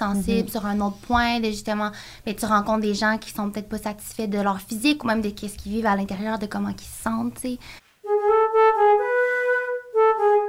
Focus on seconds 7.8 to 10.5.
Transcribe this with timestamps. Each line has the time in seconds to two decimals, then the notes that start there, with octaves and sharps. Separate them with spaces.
8.04 G#4
8.18 G#4
8.28 A4
8.52 A4
8.75 G#4
8.99 B4
9.94 A4
10.17 G#4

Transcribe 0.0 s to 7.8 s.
sensible sur un autre point, de justement, mais tu rencontres des gens qui sont peut-être pas satisfaits de leur physique ou même de ce qu'ils vivent à l'intérieur, de comment ils se sentent, tu sais.